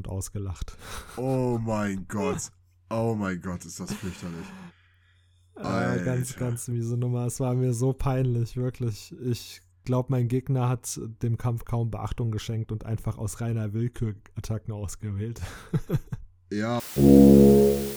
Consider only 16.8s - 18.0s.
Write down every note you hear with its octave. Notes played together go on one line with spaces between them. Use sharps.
C#2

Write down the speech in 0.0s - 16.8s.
und ausgelacht. Oh mein Gott. Oh mein Gott, ist das fürchterlich. Äh, ganz, ganz miese Nummer. Es war mir so peinlich, wirklich. Ich glaube, mein Gegner hat dem Kampf kaum Beachtung geschenkt und einfach aus reiner Willkür Attacken ausgewählt. Ja,